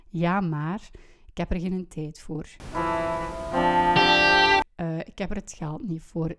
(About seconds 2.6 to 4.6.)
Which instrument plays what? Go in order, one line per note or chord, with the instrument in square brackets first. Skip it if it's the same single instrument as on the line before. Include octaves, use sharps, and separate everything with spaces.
[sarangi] E3 [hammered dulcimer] F3 E4
[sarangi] F3 [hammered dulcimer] C4 D4
[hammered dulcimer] D3 C4 D4 [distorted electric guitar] G4